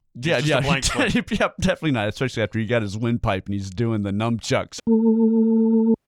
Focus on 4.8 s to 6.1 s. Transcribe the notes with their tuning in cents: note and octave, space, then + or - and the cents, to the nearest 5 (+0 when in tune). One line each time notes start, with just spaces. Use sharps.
A3 +35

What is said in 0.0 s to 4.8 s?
yeah, yeah, a yeah, definitely not. Especially after he got his windpipe and he's doing the nunchucks.